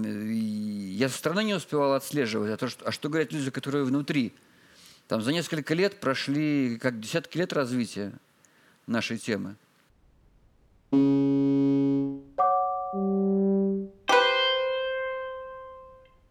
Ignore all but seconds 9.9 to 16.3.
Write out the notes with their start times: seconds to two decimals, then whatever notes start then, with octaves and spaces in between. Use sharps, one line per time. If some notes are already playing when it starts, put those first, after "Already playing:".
10.92 C#3
12.38 C#5 F#5 D6
12.94 G3
14.09 G4 B4 C5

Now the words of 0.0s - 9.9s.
И я со стороны не успевал отслеживать, а, то, что, а что говорят люди, которые внутри. Там за несколько лет прошли как десятки лет развития нашей темы.